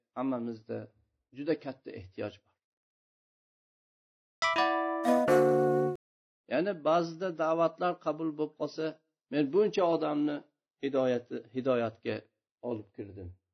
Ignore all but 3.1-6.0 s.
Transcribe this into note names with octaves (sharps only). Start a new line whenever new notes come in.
E5 B5 D6
E4 D5 F#5 B5
B3 D#5 F5
D3 A#3 F#4 C5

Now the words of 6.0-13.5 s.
Ya'ni ba'zida da'vatlar qabul bo'lib qolsa men buncha odamni hidoyati hidoyatga olib kirdim.